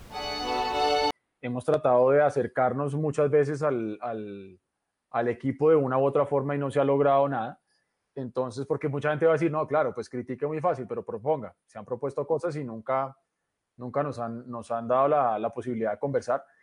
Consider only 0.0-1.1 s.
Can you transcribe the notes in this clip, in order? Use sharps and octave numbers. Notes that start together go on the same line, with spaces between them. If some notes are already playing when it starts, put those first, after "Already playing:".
A3 D4 G#4 F#5
B3 F#4 A4
D4 A4 F#5